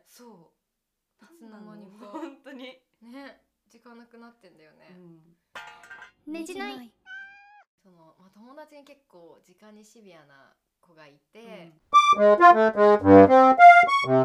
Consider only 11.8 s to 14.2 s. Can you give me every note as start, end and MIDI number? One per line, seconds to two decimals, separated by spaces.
11.94 12.12 86
12.17 12.34 56
12.40 12.51 65
12.53 12.68 57
12.76 12.95 56
13.02 13.25 43
13.28 13.51 60
13.59 13.83 77
13.88 14.04 85
14.05 14.22 48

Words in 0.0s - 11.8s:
そう。いつの間にか本当に、ね。時間なくなってんだよね、うん。ねじない。その、まあ、友達に結構時間にシビアな子がいて、うん。